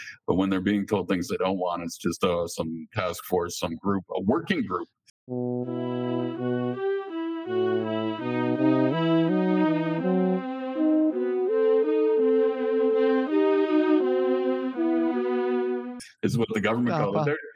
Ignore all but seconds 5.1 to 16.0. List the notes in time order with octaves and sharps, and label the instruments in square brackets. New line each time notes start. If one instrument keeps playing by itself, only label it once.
[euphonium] B2
[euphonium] B2 [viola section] E4
[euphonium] B2 [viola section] F#4
[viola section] G4
E4
[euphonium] A2 [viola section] F#4
[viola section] E4
[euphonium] B2 [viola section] D#4
[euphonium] C3 [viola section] D#4
[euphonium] E3 [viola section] E4
[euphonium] F#3 [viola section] D#4
[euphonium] E3
[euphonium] F#3 [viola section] C4
[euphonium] D#4
[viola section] B3 [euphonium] F#4
[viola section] C4 [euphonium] A4
[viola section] D#4 [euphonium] A4
[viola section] C4
[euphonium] A4
[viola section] C4
[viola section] D#4 [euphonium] G4
[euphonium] F#4
[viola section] C4
[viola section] B3 [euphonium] E4
[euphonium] F#4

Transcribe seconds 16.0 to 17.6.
is what the government uh-huh. calls it